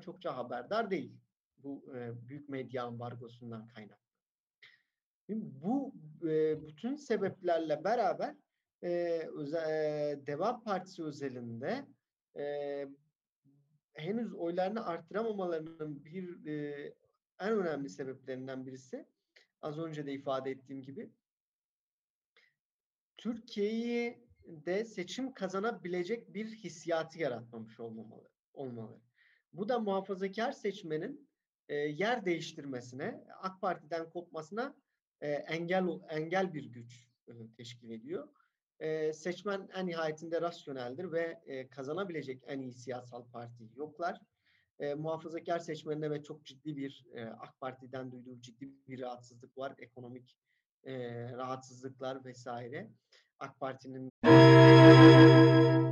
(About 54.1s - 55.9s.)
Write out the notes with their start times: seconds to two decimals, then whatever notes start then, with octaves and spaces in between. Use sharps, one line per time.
54.23 C3 E4 A#4 G#6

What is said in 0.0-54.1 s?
çokça haberdar değil bu e, büyük medya ambargosundan kaynaklı. Bu e, bütün sebeplerle beraber e, özel, Deva Partisi özelinde e, henüz oylarını arttıramamalarının bir e, en önemli sebeplerinden birisi az önce de ifade ettiğim gibi Türkiye'yi de seçim kazanabilecek bir hissiyatı yaratmamış olmamalı, olmalı. Bu da muhafazakar seçmenin e, yer değiştirmesine, AK Parti'den kopmasına e, engel engel bir güç e, teşkil ediyor. E, seçmen en nihayetinde rasyoneldir ve e, kazanabilecek en iyi siyasal partiyi yoklar. E, muhafazakar seçmenine ve çok ciddi bir e, AK Parti'den duyduğu ciddi bir rahatsızlık var. Ekonomik e, rahatsızlıklar vesaire. AK Parti'nin